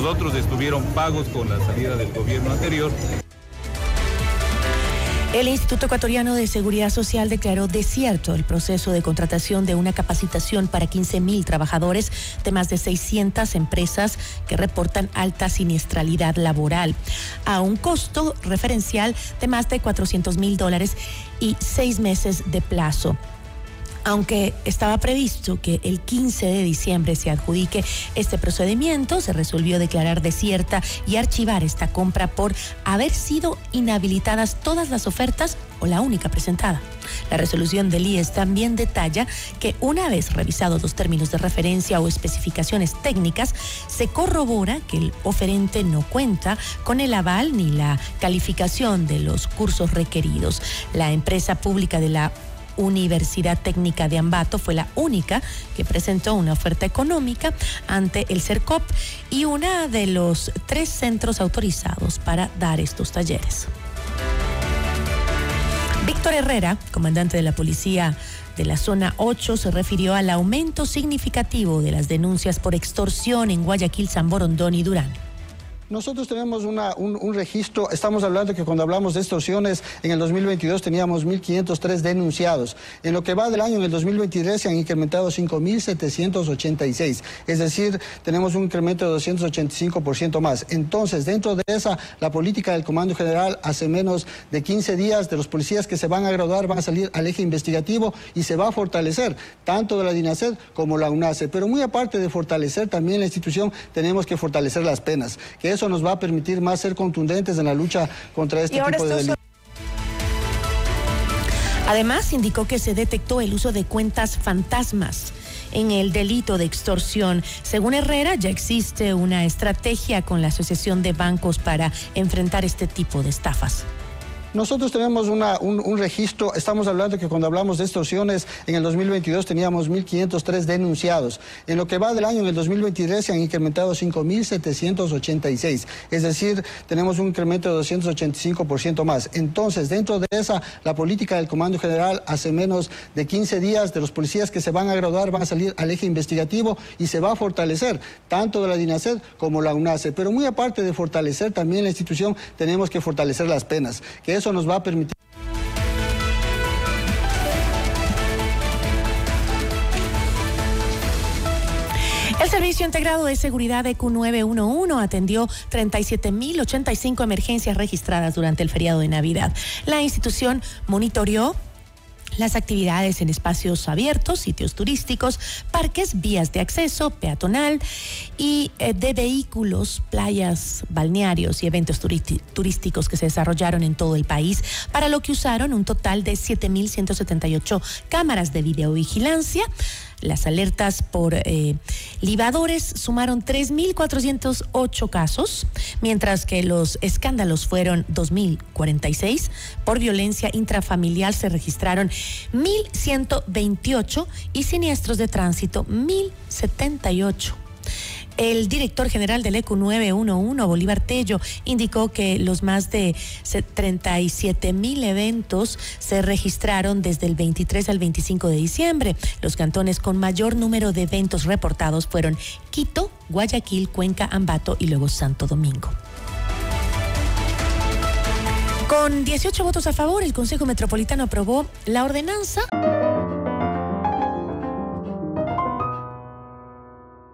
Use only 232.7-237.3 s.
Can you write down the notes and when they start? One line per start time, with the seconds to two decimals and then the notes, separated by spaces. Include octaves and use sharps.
232.72 G#2 F5
232.82 G#2 D#5
232.92 D5
233.01 B3 D#5
233.16 F2
233.31 D4
233.46 B3
233.60 F2 F5
233.75 C4
233.90 G3
234.04 D2 G#5
234.12 G5
234.18 C4 G#5
234.33 F3
234.48 D2
234.63 C4
234.78 G3
234.92 F2
235.07 G3
235.22 D#3
235.36 C2 D#5
235.47 F5
235.50 C2
235.58 C6
235.65 B3
235.80 B2 D#6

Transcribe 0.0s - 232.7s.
otros estuvieron pagos con la salida del gobierno anterior. El Instituto Ecuatoriano de Seguridad Social declaró desierto el proceso de contratación de una capacitación para 15 mil trabajadores de más de 600 empresas que reportan alta siniestralidad laboral, a un costo referencial de más de 400 mil dólares y seis meses de plazo aunque estaba previsto que el 15 de diciembre se adjudique este procedimiento, se resolvió declarar desierta y archivar esta compra por haber sido inhabilitadas todas las ofertas o la única presentada. La resolución del IES también detalla que una vez revisados los términos de referencia o especificaciones técnicas, se corrobora que el oferente no cuenta con el aval ni la calificación de los cursos requeridos. La empresa pública de la Universidad Técnica de Ambato fue la única que presentó una oferta económica ante el CERCOP y una de los tres centros autorizados para dar estos talleres. Víctor Herrera, comandante de la policía de la zona 8, se refirió al aumento significativo de las denuncias por extorsión en Guayaquil, San Borondón y Durán. Nosotros tenemos una, un, registro, estamos hablando que cuando hablamos de extorsiones, en el 2022 teníamos 1.503 denunciados. En lo que va del año, en el 2023 se han incrementado 5.786. Es decir, tenemos un incremento de 285% más. Entonces, dentro de esa, la política del Comando General hace menos de 15 días de los policías que se van a graduar van a salir al eje investigativo y se va a fortalecer tanto de la DINASED como la UNACE. Pero muy aparte de fortalecer también la institución, tenemos que fortalecer las penas. Eso nos va a permitir más ser contundentes en la lucha contra este tipo de delitos. Además, indicó que se detectó el uso de cuentas fantasmas en el delito de extorsión. Según Herrera, ya existe una estrategia con la Asociación de Bancos para enfrentar este tipo de estafas. Nosotros tenemos una, un, registro, estamos hablando que cuando hablamos de extorsiones, en el 2022 teníamos 1.503 denunciados. En lo que va del año, en el 2023 se han incrementado 5.786. Es decir, tenemos un incremento de 285% más. Entonces, dentro de esa, la política del Comando General hace menos de 15 días de los policías que se van a graduar van a salir al eje investigativo y se va a fortalecer tanto de la DINASED como la UNACE. Pero muy aparte de fortalecer también la institución, tenemos que fortalecer las penas. Que eso nos va a permitir. El Servicio Integrado de Seguridad de Q911 atendió 37.085 emergencias registradas durante el feriado de Navidad. La institución monitoreó las actividades en espacios abiertos, sitios turísticos, parques, vías de acceso peatonal y eh, de vehículos, playas, balnearios y eventos turísticos que se desarrollaron en todo el país, para lo que usaron un total de 7.178 cámaras de videovigilancia. Las alertas por eh, libadores sumaron 3.408 casos, mientras que los escándalos fueron 2.046. Por violencia intrafamiliar se registraron 1.128 y siniestros de tránsito 1.078. El director general del ECU 911, Bolívar Tello, indicó que los más de 37 mil eventos se registraron desde el 23 al 25 de diciembre. Los cantones con mayor número de eventos reportados fueron Quito, Guayaquil, Cuenca, Ambato y luego Santo Domingo. Con 18 votos a favor, el Consejo Metropolitano aprobó la ordenanza